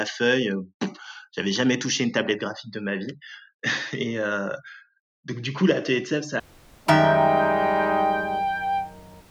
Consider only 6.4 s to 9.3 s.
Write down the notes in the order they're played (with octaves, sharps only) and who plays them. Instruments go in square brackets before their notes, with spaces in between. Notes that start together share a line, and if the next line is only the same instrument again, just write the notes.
[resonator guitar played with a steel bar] F#2 D#3 E5 [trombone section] G3 G#3 D#4 [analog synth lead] G5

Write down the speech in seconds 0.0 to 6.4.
feuille j'avais jamais touché une tablette graphique de ma vie. Et euh, donc du coup, la TETSEF, ça